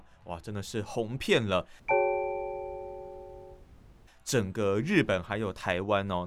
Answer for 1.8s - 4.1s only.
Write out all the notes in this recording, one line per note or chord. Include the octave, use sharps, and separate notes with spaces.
F#4 G#4 C#5 G5 A5 D7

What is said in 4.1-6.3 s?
整个日本还有台湾哦。